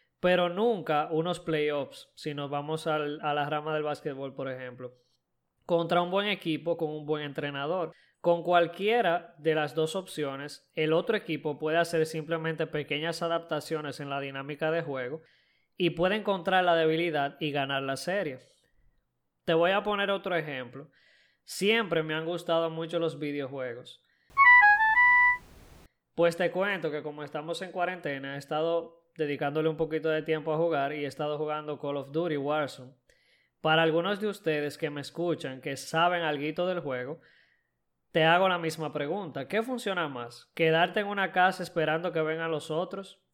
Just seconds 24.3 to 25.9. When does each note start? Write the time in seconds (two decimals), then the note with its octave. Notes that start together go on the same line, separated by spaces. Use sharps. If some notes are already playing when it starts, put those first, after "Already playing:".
24.38 C#6
24.45 B5
24.61 G#5
24.79 A5
24.95 B5